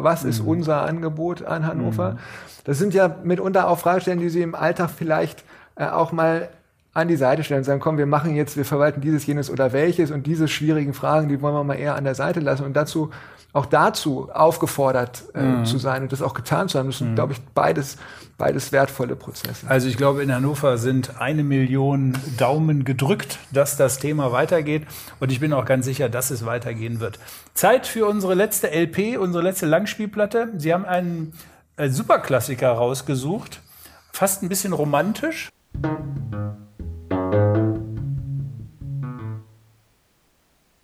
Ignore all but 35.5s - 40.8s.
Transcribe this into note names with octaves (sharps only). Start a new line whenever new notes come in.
C#3
D#3
C#3
A2
G#2
E2
F#2
G#2
A2
A2
C#3
C#3
A2
D#3
C#3
B2
A2